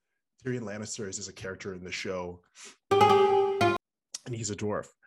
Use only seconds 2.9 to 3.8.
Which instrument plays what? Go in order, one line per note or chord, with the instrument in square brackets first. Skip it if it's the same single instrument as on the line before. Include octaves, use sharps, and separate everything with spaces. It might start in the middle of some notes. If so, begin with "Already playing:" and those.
[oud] G4
G#4
G4
F4